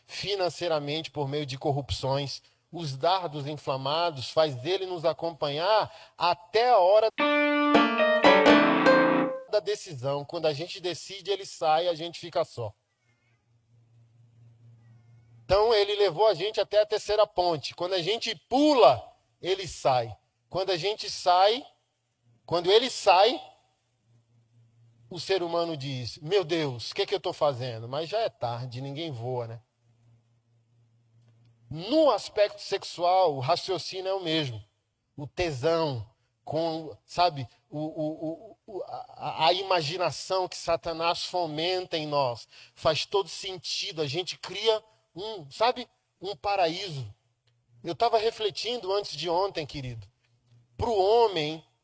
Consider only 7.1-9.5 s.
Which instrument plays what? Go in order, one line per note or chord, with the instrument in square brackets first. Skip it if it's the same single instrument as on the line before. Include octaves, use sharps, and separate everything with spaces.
[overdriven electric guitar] D4
[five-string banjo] A3 A#3
[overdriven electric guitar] D#5
[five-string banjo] F#3 G3 B5 [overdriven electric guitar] D4 A4
[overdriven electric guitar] F2 D3 [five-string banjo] A3 A#3 D4
[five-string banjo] C5